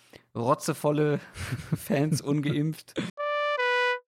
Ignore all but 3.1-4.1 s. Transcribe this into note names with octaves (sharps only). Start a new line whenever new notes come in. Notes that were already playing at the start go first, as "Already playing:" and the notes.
D5
B4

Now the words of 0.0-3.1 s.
rotzevolle Fans, ungeimpft,